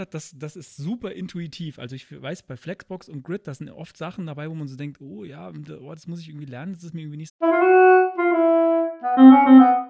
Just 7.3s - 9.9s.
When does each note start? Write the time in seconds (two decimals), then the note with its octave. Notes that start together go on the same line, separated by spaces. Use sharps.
7.42 E4
7.51 F4
7.61 F#4
8.18 F4
8.32 E4
9.03 B3
9.17 C4
9.31 C#4
9.45 C4
9.60 B3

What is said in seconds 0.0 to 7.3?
hat, das, das ist super intuitiv. Also ich weiß, bei Flexbox und Grid, da sind oft Sachen dabei, wo man so denkt, oh ja, oh, das muss ich irgendwie lernen, das ist mir irgendwie nicht